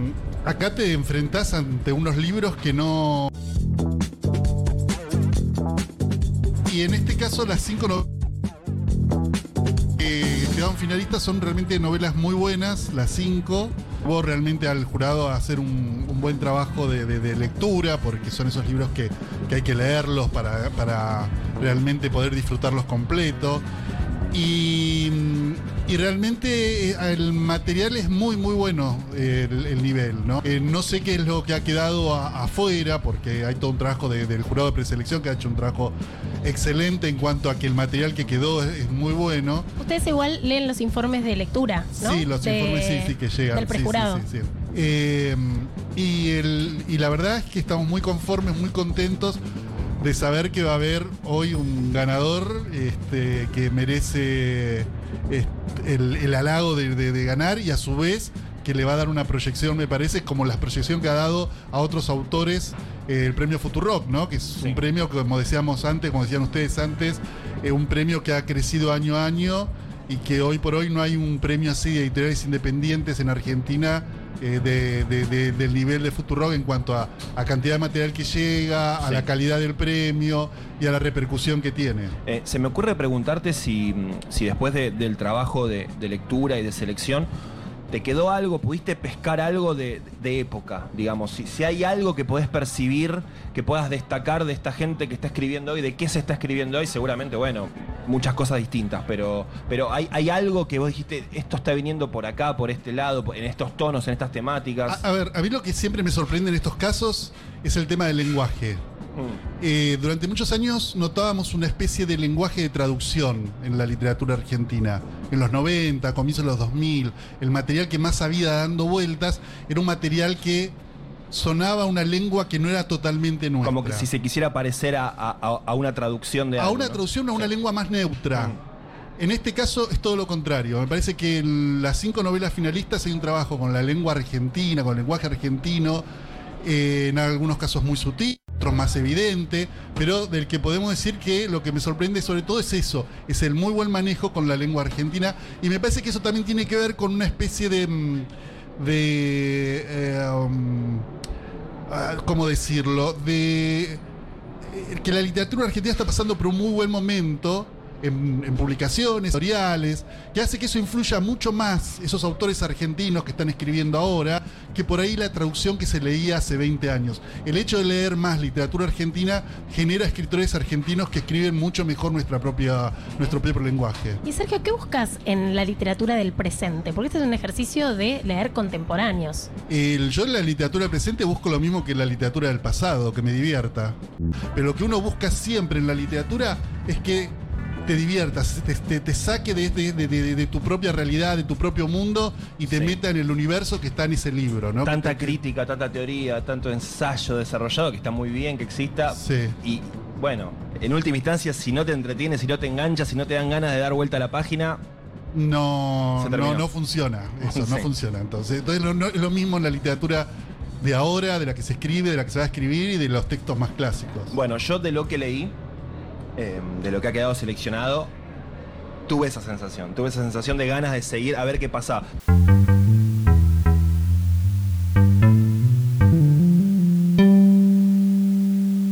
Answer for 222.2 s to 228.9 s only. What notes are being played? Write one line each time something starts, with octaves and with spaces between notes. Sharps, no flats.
F2
G2
G2
A2
E2
E2
F2
G2
F2
G2
A2
B2
G2
E3
D3
F3
G3
F3
G3